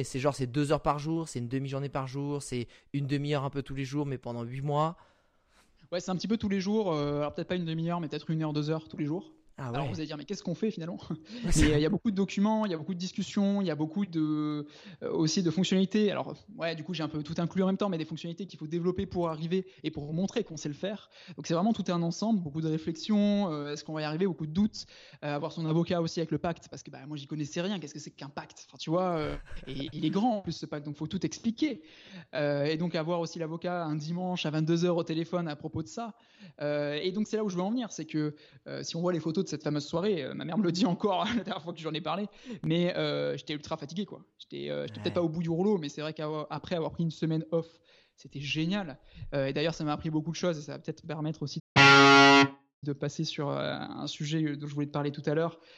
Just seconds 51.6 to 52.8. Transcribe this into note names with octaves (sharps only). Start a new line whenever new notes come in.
C#3